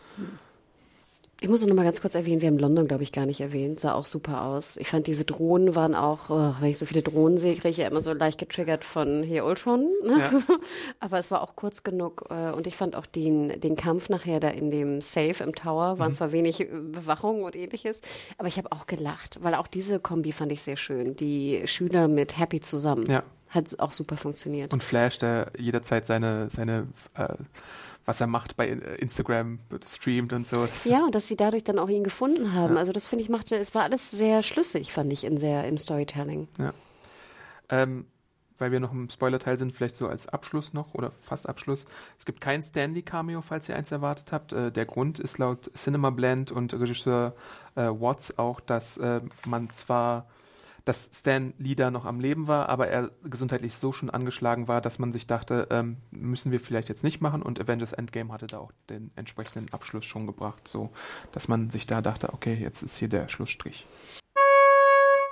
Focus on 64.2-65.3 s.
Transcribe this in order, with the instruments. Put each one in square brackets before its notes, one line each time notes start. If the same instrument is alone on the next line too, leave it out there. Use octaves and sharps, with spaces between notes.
[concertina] C#5